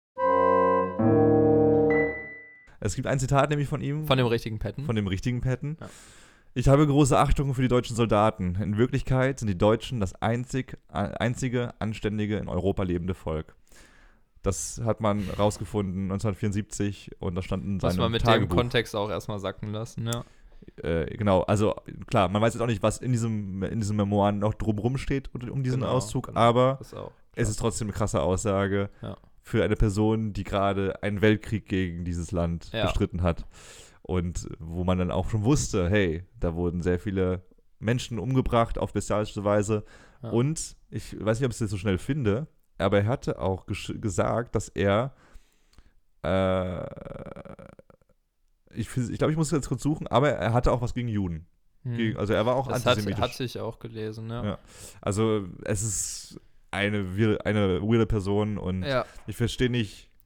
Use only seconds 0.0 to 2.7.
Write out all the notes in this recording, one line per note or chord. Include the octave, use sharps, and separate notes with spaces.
F#2 C5 B5
D2 A2 D#3
B6